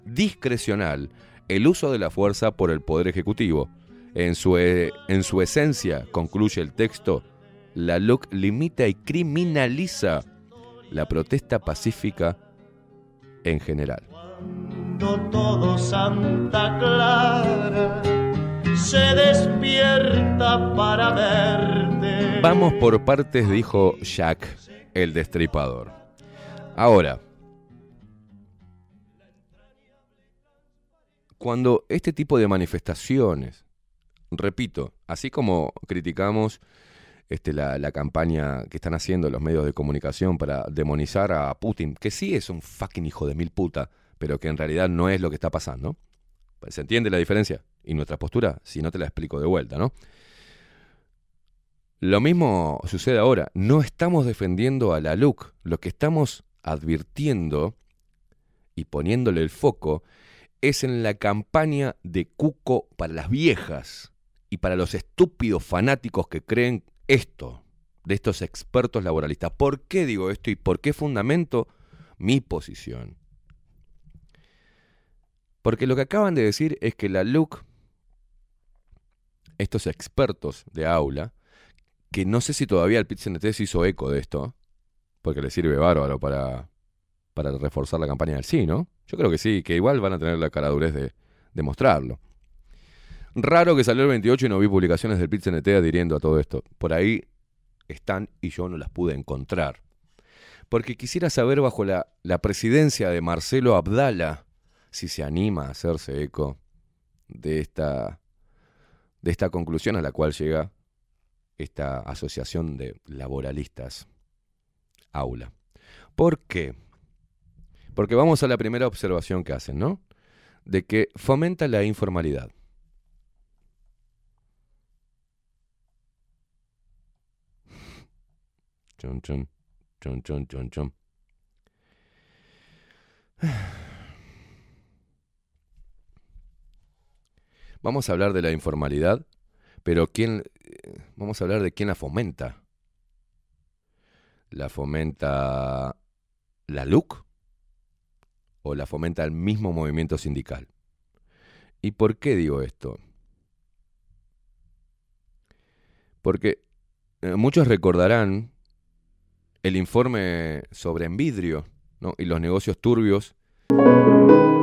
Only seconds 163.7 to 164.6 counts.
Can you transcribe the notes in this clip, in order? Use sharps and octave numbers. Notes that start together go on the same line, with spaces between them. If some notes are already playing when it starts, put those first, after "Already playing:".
Already playing: B2 G#3 C#4 A#4
C#5
B2 B4
G#3 C#4
D#3 B4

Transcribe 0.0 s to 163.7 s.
discrecional el uso de la fuerza por el Poder Ejecutivo. En su, e- en su esencia, concluye el texto, la LUC limita y criminaliza la protesta pacífica en general. Cuando todo Santa Clara se despierta para verte. Vamos por partes, dijo Jack, el destripador. Ahora, cuando este tipo de manifestaciones, repito, así como criticamos este, la, la campaña que están haciendo los medios de comunicación para demonizar a Putin, que sí es un fucking hijo de mil puta, pero que en realidad no es lo que está pasando. ¿Se entiende la diferencia? Y nuestra postura, si no te la explico de vuelta, ¿no? Lo mismo sucede ahora. No estamos defendiendo a la LUC. Lo que estamos advirtiendo y poniéndole el foco es en la campaña de Cuco para las viejas y para los estúpidos fanáticos que creen esto, de estos expertos laboralistas. ¿Por qué digo esto y por qué fundamento mi posición? Porque lo que acaban de decir es que la LUC, estos expertos de aula, que no sé si todavía el PIT-CNT se hizo eco de esto, porque le sirve bárbaro para, para reforzar la campaña del sí, ¿no? Yo creo que sí, que igual van a tener la caradurez de, de mostrarlo. Raro que salió el 28 y no vi publicaciones del PIT-CNT adhiriendo a todo esto. Por ahí están y yo no las pude encontrar. Porque quisiera saber bajo la, la presidencia de Marcelo Abdala si se anima a hacerse eco de esta, de esta conclusión a la cual llega esta asociación de laboralistas aula. ¿Por qué? Porque vamos a la primera observación que hacen, ¿no? De que fomenta la informalidad. Chon, chon, chon, chon, chon. Vamos a hablar de la informalidad, pero ¿quién, eh, vamos a hablar de quién la fomenta. ¿La fomenta la LUC o la fomenta el mismo movimiento sindical? ¿Y por qué digo esto? Porque eh, muchos recordarán el informe sobre Envidrio ¿no? y los negocios turbios